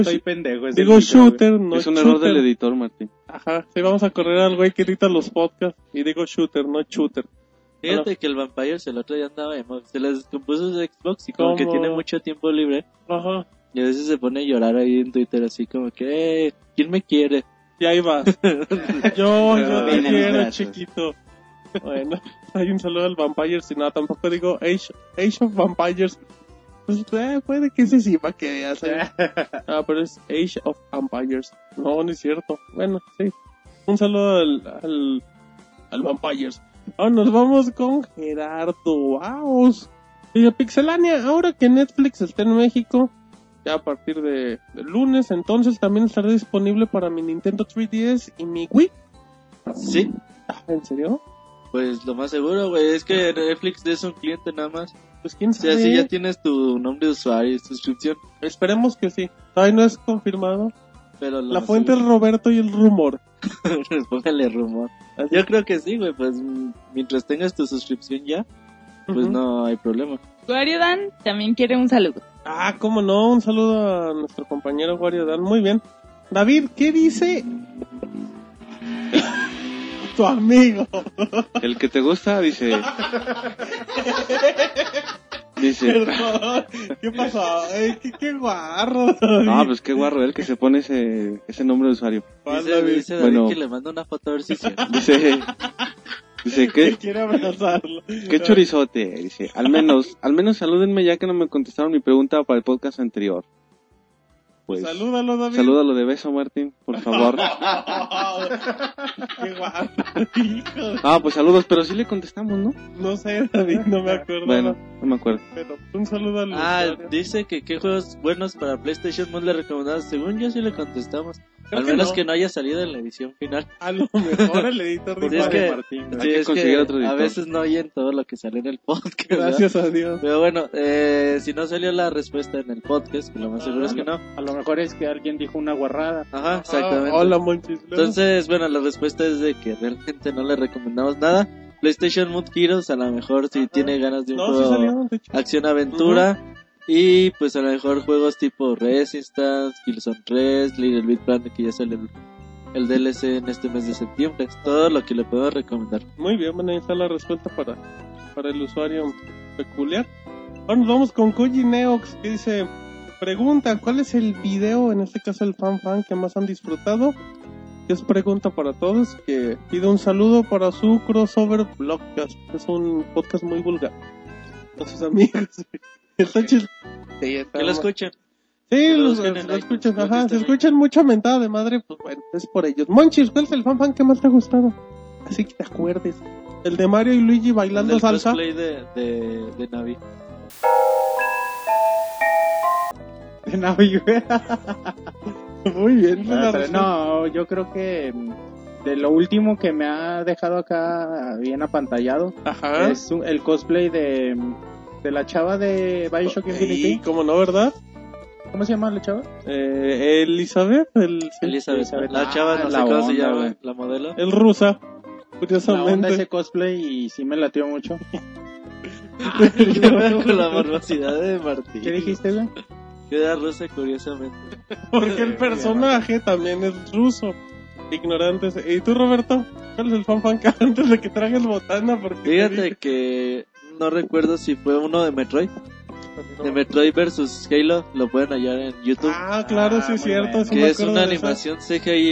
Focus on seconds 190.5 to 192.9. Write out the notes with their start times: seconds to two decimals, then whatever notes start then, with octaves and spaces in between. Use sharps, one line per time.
190.63 B4 C5 D#5 G5 G#5 A#5
191.17 B5 G#6 E7
191.67 E5 A5
192.21 E5 G#5 A#6 D7
192.63 F5 C6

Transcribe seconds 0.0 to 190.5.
estoy pendejo. es el digo micro, güey. shooter, no es un error shooter. del editor, Martín. Ajá, sí, vamos a correr al güey que edita los podcasts y digo shooter, no shooter. Fíjate que el Vampires el otro día andaba emo. Se les descompuso su Xbox y como que ¿Cómo? tiene mucho tiempo libre. Ajá, Y a veces se pone a llorar ahí en Twitter así como que, "Eh, ¿quién me quiere? y ahí va. Yo, yo te quiero, chiquito. Bueno, hay un saludo al Vampires y nada, tampoco digo Age, Age of Vampires. Pues eh, puede que sí, para que veas. Ah, pero es Age of Vampires. No, no es cierto. Bueno, sí. Un saludo al, al, al Vampires. Ahora nos vamos con Gerardo Vaos. Dice Pixelania, ahora que Netflix está en México, ya a partir de, de lunes, entonces también estará disponible para mi Nintendo 3DS y mi Wii. Sí, Ah, ¿En serio? Pues lo más seguro, güey, es que Netflix es un cliente nada más. Pues quién O sabe. sea, si ya tienes tu nombre de usuario y suscripción. Esperemos que sí. Todavía no es confirmado. Pero lo La fuente es seguro- Roberto y el rumor. Póngale rumor. Así Yo creo que sí, güey, pues mm, mientras tengas tu suscripción ya, pues no hay problema. Wario Dan también quiere un saludo. Ah, cómo no, un saludo a nuestro compañero Wario Dan. Muy bien. David, ¿qué dice tu amigo? El que te gusta dice. Dice. Perdón, ¿qué pasó? Ay, qué, qué guarro. No, pues qué guarro, él que se pone ese, ese nombre de usuario. ¿Cuál, Dice, David? dice David Bueno. que le manda una foto a ver si cierto. Dice. Dice, Que ¿qué, quiere abrazarlo. qué chorizote? Dice, al menos, al menos salúdenme ya que no me contestaron mi pregunta para el podcast anterior. Pues, Salúdalo, David. salúdalo de beso, Martín, por favor. qué guarro, hijo. Ah, pues saludos, pero sí le contestamos, ¿no? No sé, David, no me acuerdo. Bueno, no me acuerdo. Pero un saludo al Ah, usuario. dice que qué juegos buenos para PlayStation no le recomendamos. Según yo sí le contestamos. Creo Al que menos no. que no haya salido en la edición final. A lo mejor el editor de es que- Martín. Hay Sí, que es conseguir que otro a editor. veces no oyen todo lo que sale en el podcast. ¿verdad? Gracias a Dios. Pero bueno, eh, si no salió la respuesta en el podcast, que lo más seguro es que no. A lo mejor es que alguien dijo una guarrada. Ajá, exactamente. Ah, hola, Monchis. Entonces, bueno, la respuesta es de que realmente no le recomendamos nada. PlayStation Mood Heroes, a lo mejor si Ajá. tiene ganas de un no, sí juego hecho. acción-aventura. Y pues a lo mejor juegos tipo Resistance, Killzone 3, Little Big Planet, que ya sale el, el DLC en este mes de septiembre. Es todo lo que le puedo recomendar. Muy bien, bueno, ahí está la respuesta para, para el usuario peculiar. Ahora nos vamos con Koji Neox que dice, pregunta, ¿cuál es el video, en este caso el fan fan, que más han disfrutado? Que es pregunta para todos, que pide un saludo para su crossover blogcast, que es un podcast muy vulgar. A sus amigos. Está chido. Sí, está Que lo escuchen. Sí, los, escuchan, lo que ajá, se escuchan mucha mentada de madre, pues bueno, es por ellos. Monchis, ¿cuál es el fan fan que más te ha gustado? Así que te acuerdes. El de Mario y Luigi bailando El salsa. cosplay de, de, de Navi.